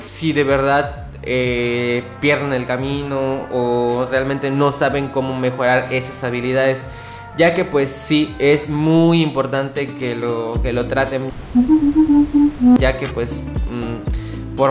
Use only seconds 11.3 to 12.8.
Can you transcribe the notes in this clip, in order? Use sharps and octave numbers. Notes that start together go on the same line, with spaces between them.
B3
D#4
D4
D#4
D4
D4
B3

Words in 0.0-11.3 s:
si de verdad eh, pierden el camino o realmente no saben cómo mejorar esas habilidades. Ya que pues sí es muy importante que lo, que lo traten